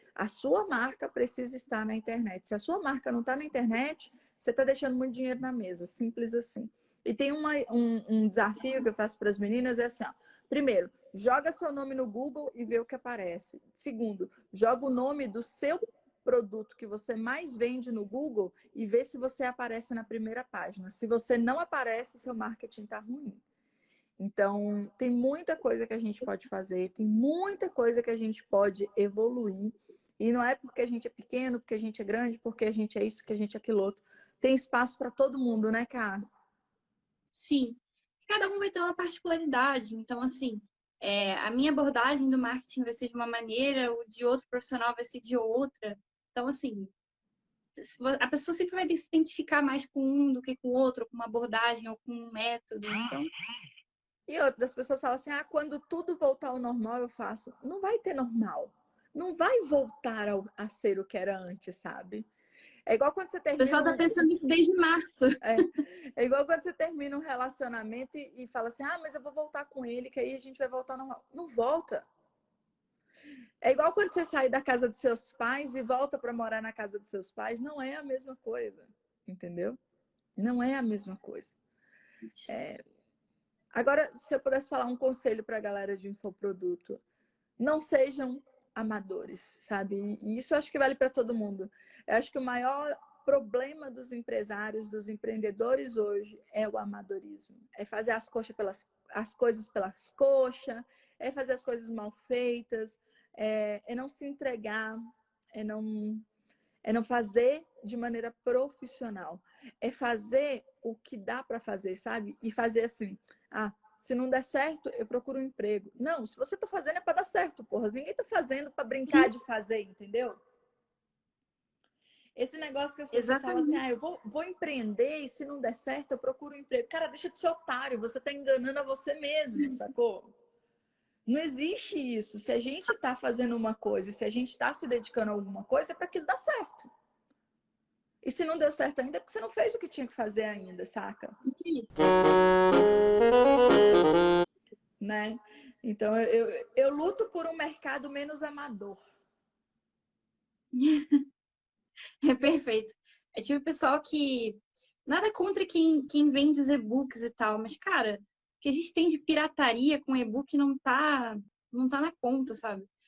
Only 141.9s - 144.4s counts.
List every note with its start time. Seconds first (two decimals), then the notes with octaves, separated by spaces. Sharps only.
141.99 D#3 F#3
142.23 D#3 F#3
142.72 C#3 F3 G#3
143.20 A#3
143.32 B3
143.44 C#4
143.57 B3
143.69 C#3 F3 G#3
143.93 F3
144.03 D#3
144.13 F3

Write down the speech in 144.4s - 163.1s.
Né? Então eu, eu, eu luto por um mercado menos amador. É perfeito. É tipo o pessoal que nada contra quem, quem vende os e-books e tal, mas cara, o que a gente tem de pirataria com e-book não tá não tá na conta, sabe?